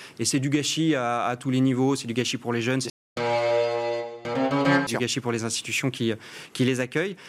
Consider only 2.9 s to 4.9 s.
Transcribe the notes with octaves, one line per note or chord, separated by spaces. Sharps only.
A#2
A#2
C3
C#3
C#3 F3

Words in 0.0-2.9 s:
Et c'est du gâchis à, tous les niveaux, c'est du gâchis pour les jeunes, c'est